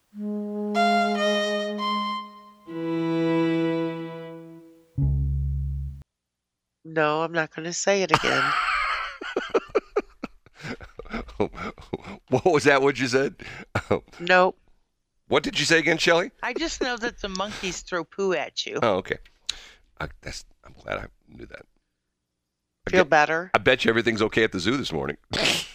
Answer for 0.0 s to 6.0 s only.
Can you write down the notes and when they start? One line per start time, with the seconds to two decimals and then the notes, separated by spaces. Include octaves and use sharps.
0.13 G#3
0.75 F5
1.18 D#5
1.79 C6
2.70 E3 E4 B4
4.98 C#2 C#3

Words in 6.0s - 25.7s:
No, I'm not going to say it again. what was that? What you said? nope. what did you say again, Shelley? I just know that the monkeys throw poo at you. Oh, okay. I, that's. I'm glad I knew that. I Feel get- better? I bet you everything's okay at the zoo this morning.